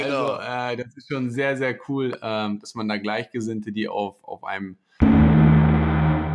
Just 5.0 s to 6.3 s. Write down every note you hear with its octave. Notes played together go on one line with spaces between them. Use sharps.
D#2 D#3 A3 C#4